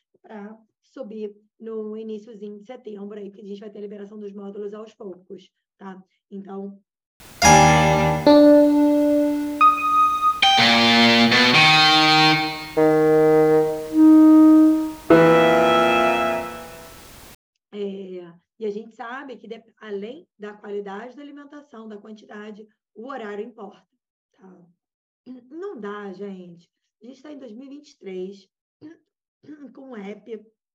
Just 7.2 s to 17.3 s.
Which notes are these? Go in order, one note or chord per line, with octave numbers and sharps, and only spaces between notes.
D#2 G3 D4 F5 G#5
D4
D#6
G5
A#2
B2
D#3
D#3
D#4
F2 A#2 E3 E5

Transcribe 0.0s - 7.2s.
para subir no iníciozinho de setembro, aí, que a gente vai ter a liberação dos módulos aos poucos, tá? Então,